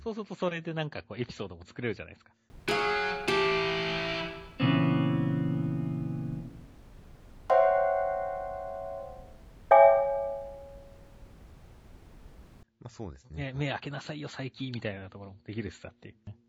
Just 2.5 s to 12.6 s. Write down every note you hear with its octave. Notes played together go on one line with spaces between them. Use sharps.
F#3 G#4 F5
E3 G4 A5
A#2 C#3 E3 B3 C4
C5 C#5 E5 F#5 G5 C6
C#5 E5 G5 G#5 D6